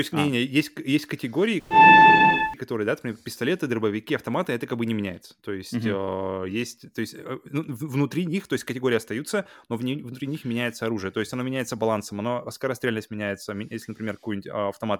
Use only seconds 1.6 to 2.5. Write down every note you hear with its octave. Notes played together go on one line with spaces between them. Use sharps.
A5